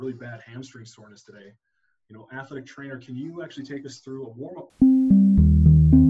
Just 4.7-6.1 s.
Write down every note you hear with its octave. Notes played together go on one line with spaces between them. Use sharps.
C4
G3
D#2
D#3
C4